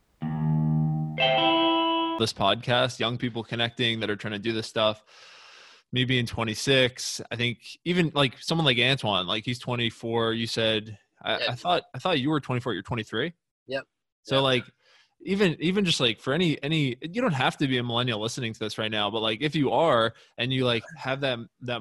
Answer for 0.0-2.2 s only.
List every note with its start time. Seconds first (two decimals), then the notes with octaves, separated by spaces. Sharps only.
0.22 D#2
1.18 C5 E5 G5
1.38 E4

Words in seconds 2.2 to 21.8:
this podcast young people connecting that are trying to do this stuff me being 26 i think even like someone like antoine like he's 24 you said I, yeah. I thought i thought you were 24 you're 23 yep so yep. like even even just like for any any you don't have to be a millennial listening to this right now but like if you are and you like have that that